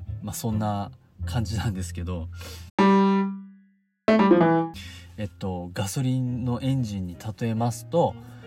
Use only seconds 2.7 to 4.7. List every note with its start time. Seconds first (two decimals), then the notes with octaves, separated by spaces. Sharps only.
2.79 G3
4.08 A3
4.19 G3
4.31 F3
4.41 E3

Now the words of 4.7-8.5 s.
えっと、ガソリンのエンジンに例えますと、